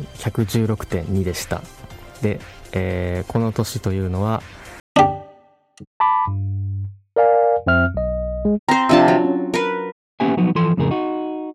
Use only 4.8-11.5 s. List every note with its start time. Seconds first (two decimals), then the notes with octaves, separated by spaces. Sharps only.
4.96 D4 G4
6.00 A5 B5 D6
6.27 G2
7.16 A#4 D5 F5 G#5
7.67 F2 C4 E5 F6
7.94 B1 D#5
8.45 G#3
8.69 C4 C5 A#5 C6
8.89 C3 F3 D4 A5 E6
9.08 F#3
9.25 C#4
9.54 A#4 B4
10.20 A#3 B3 C#4 G4 E5 G#5
10.37 F3 F#3 B3 D#4
10.55 E3 F3 A4 C6
10.77 F2 A2 C#3 G#4 A#4
10.91 D#4 F#4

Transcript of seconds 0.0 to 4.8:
116.2でした。で、えこの年というのは、